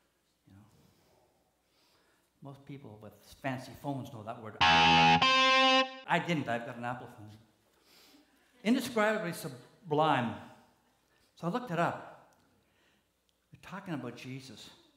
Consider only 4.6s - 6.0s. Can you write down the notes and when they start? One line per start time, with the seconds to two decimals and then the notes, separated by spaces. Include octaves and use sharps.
4.61 E2
5.22 C4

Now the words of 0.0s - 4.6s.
You know. Most people with fancy phones know that word.